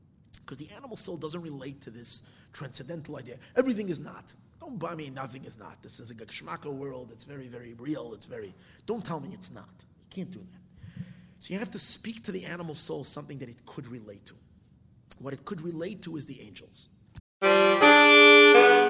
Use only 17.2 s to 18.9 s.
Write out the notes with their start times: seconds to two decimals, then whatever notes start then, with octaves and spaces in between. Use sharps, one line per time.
17.42 F3 G3
17.81 D4 G#4
18.53 G2 B3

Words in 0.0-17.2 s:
because the animal soul doesn't relate to this transcendental idea. Everything is not. Don't buy me nothing is not. This is a geshmaka world. It's very, very real. It's very. Don't tell me it's not. You can't do that. So you have to speak to the animal soul something that it could relate to. What it could relate to is the angels.